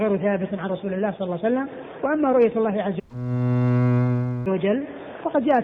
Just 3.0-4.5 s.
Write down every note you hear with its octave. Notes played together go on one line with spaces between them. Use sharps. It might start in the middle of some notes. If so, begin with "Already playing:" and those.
B2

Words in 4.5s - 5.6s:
وجل فقد جاءت